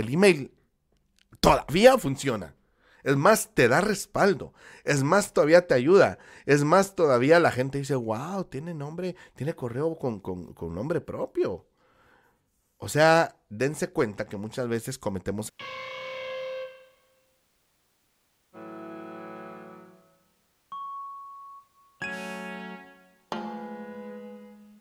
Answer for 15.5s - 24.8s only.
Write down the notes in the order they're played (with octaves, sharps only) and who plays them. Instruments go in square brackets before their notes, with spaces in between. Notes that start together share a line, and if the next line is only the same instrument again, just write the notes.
[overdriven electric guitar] C5 C#5
[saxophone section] A2 E3 F#3
[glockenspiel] C#6
[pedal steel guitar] F#3 A3 [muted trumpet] C#4 [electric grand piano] G#6 D#7
[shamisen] F3 [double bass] G#3 [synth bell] A3 G#5 [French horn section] B4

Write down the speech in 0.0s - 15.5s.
el email todavía funciona. Es más, te da respaldo. Es más, todavía te ayuda. Es más, todavía la gente dice, wow, tiene nombre, tiene correo con, con nombre propio. O sea, dense cuenta que muchas veces cometemos